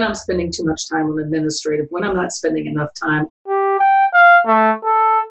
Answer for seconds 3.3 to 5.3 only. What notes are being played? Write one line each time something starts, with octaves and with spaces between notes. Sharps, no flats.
G4
G5
F5
A3
A4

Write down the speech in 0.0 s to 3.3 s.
I'm spending too much time on administrative, when I'm not spending enough time